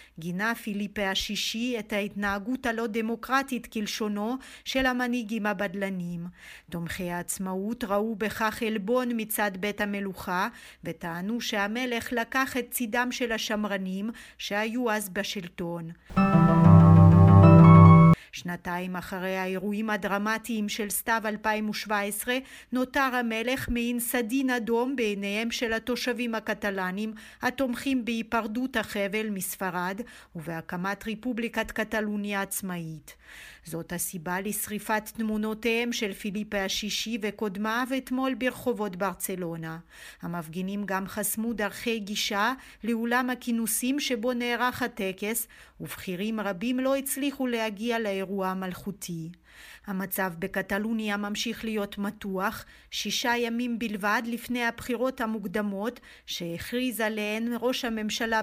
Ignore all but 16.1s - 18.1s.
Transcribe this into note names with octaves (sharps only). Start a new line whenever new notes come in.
G3 E6
E3
E3
G2
G2
G2
G2
G2
E3 E6
G2
C#6
G2
C#6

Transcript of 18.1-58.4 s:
שנתיים אחרי האירועים הדרמטיים של סתיו 2017 נותר המלך מעין סדין אדום בעיניהם של התושבים הקטלנים התומכים בהיפרדות החבל מספרד ובהקמת רפובליקת קטלוניה עצמאית. זאת הסיבה לשריפת תמונותיהם של פיליפה השישי וקודמיו אתמול ברחובות ברצלונה. המפגינים גם חסמו דרכי גישה לאולם הכינוסים שבו נערך הטקס, ובכירים רבים לא הצליחו להגיע לאירוע המלכותי. המצב בקטלוניה ממשיך להיות מתוח, שישה ימים בלבד לפני הבחירות המוקדמות שהכריז עליהן ראש הממשלה